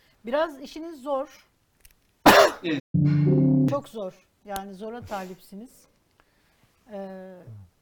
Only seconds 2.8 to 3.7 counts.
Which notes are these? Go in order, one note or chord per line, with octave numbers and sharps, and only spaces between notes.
D3
F#3 C4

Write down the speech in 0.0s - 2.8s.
Biraz işiniz zor. Evet.